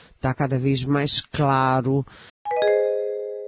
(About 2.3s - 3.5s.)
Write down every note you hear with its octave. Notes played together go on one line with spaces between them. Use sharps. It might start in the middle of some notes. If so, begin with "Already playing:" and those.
G#5
B4
D#5
G#4
C5